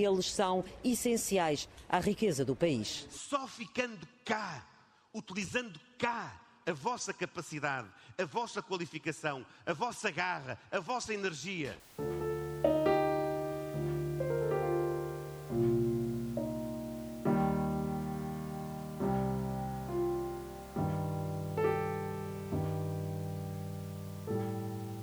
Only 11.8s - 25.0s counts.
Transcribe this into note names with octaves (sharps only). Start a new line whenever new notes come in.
D2 D3 F3 A4
A4
D#4
G4
D2 D3 F3
C5
A#4
A4
G4
F4
C2 A#2 F3
D#4
D#2 D#3 G3
C2 C3 G3
F4
G2 D#3 G3
A4
G4
G2 D#3 G3
A2 G3 A4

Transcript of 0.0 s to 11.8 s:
eles são essenciais à riqueza do país. Só ficando cá, utilizando cá a vossa capacidade, a vossa qualificação, a vossa garra, a vossa energia.